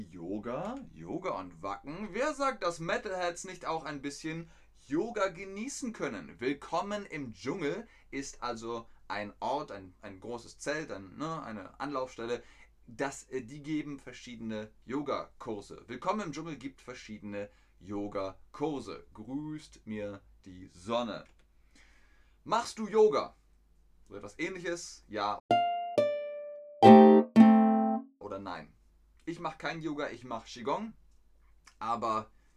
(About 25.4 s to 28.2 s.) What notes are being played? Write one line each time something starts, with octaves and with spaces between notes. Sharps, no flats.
F5
D5
A3 D#4 G4 C5 E5 G5
A3 C4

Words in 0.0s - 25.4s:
Yoga. Yoga und Wacken. Wer sagt, dass Metalheads nicht auch ein bisschen Yoga genießen können? Willkommen im Dschungel ist also ein Ort, ein, ein großes Zelt, ein, ne, eine Anlaufstelle. Das, äh, die geben verschiedene Yoga-Kurse. Willkommen im Dschungel gibt verschiedene Yoga-Kurse. Grüßt mir die Sonne. Machst du Yoga? So etwas ähnliches? Ja